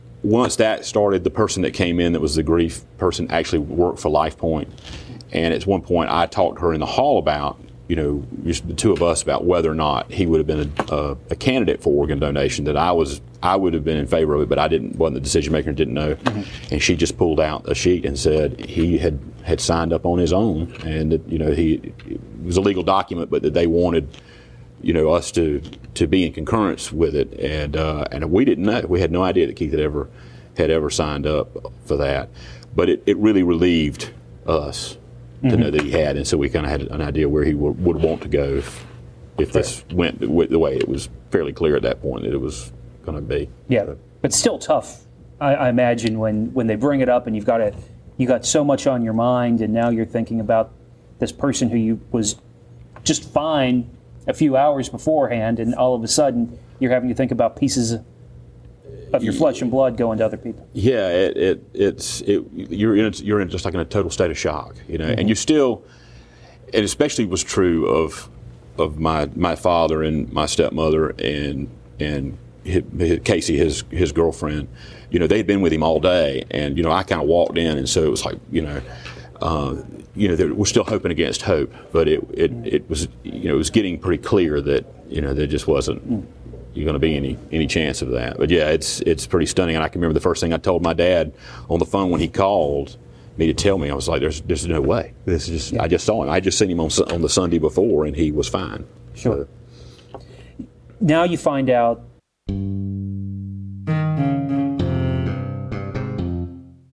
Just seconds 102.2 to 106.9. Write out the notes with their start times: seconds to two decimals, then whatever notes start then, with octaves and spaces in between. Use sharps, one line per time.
102.49 G2
103.87 D#3
104.17 C#3
104.49 C#3
104.79 F2 G#2 C3
105.26 G2
105.72 G2
105.95 G#2 C3
106.18 F2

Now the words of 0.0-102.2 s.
once that started, the person that came in that was the grief person actually worked for LifePoint. And at one point, I talked to her in the hall about, you know, just the two of us about whether or not he would have been a, a, a, candidate for organ donation. That I was, I would have been in favor of it, but I didn't, wasn't the decision maker, didn't know. Mm-hmm. And she just pulled out a sheet and said he had had signed up on his own, and that, you know, he it was a legal document, but that they wanted you know us to to be in concurrence with it, and uh, and we didn't know. We had no idea that Keith had ever had ever signed up for that, but it, it really relieved us mm-hmm. to know that he had, and so we kind of had an idea where he would, would want to go if, if this went the way it was fairly clear at that point that it was going to be. Yeah, so. but still tough. I, I imagine when when they bring it up and you've got a you got so much on your mind, and now you're thinking about this person who you was just fine a few hours beforehand, and all of a sudden you're having to think about pieces of your flesh and blood going to other people. Yeah, it, it it's it, you're in you're in just like in a total state of shock, you know, mm-hmm. and you still, and especially was true of of my my father and my stepmother and and his, his, Casey, his his girlfriend. You know, they'd been with him all day, and you know, I kind of walked in, and so it was like, you know, uh, you know, we're still hoping against hope, but it, it, it was, you know, it was getting pretty clear that, you know, there just wasn't going to be any any chance of that. But yeah, it's it's pretty stunning. And I can remember the first thing I told my dad on the phone when he called me to tell me, I was like, "There's there's no way. This is just yeah. I just saw him. I just seen him on on the Sunday before, and he was fine." Sure. So, now you find out